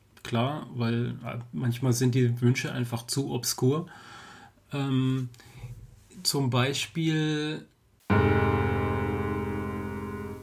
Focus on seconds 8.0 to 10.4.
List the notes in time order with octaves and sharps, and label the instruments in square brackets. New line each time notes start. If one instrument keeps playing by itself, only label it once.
[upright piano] F1 G#2